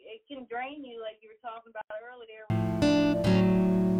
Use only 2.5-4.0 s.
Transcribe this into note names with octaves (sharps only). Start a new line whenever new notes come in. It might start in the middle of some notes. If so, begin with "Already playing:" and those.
Already playing: A2 F3
D4
A2 F#3 C#4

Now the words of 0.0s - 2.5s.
it can drain you like you were talking about earlier